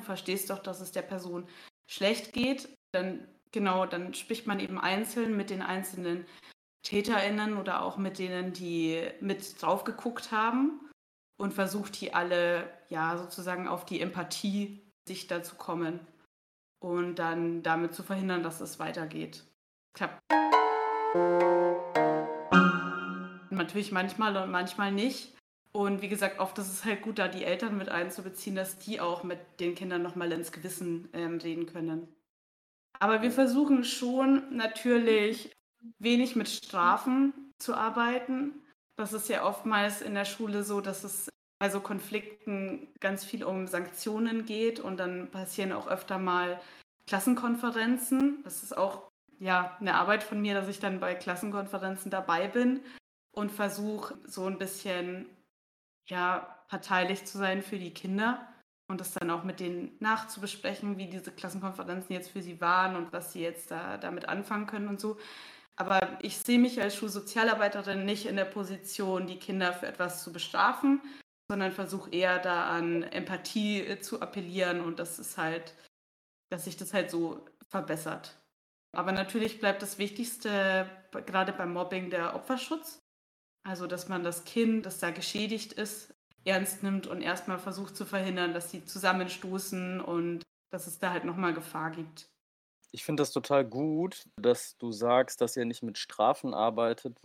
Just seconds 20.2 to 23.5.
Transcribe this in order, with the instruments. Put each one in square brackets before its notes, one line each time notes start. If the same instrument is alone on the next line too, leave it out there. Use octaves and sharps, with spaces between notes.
[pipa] D#4 G#5
[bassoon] A4 [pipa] F#5 B5 C6
[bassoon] F3
[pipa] F#3
[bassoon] D#3 [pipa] A#3
[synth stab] F3 F#3 C#4 D#6 F6 G6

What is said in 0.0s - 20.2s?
verstehst doch, dass es der Person schlecht geht. Dann, genau, dann spricht man eben einzeln mit den einzelnen TäterInnen oder auch mit denen, die mit drauf geguckt haben und versucht die alle ja sozusagen auf die Empathie Sichter zu kommen und dann damit zu verhindern, dass es weitergeht. Klappt